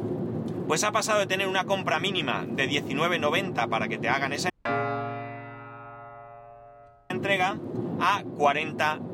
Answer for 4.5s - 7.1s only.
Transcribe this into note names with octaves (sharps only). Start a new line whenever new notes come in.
A#2 C#3